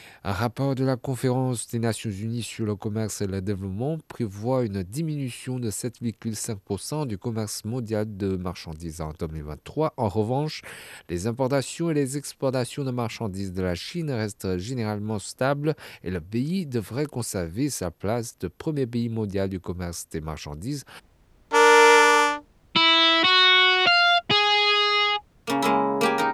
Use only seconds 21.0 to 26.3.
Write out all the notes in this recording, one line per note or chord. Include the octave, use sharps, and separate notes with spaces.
D4 A#4
E4
F#4
F5
G#4
C#3 A#3
G#3 A#3 E4
A#3 G4 G#5
D#4 A#4